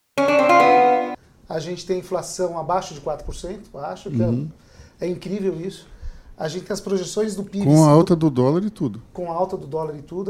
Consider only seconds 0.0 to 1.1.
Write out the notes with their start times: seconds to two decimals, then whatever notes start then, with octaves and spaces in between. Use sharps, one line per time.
0.18 C#4
0.28 D4
0.39 C4
0.49 F4
0.60 B3